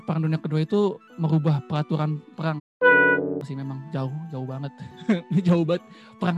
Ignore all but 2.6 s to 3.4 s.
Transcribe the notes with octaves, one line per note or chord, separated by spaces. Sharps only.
F#2 D3 B4